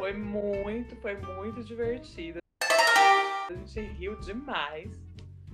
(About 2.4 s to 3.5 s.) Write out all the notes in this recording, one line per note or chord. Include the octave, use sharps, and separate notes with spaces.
A5
E5
A#5
A#4
G4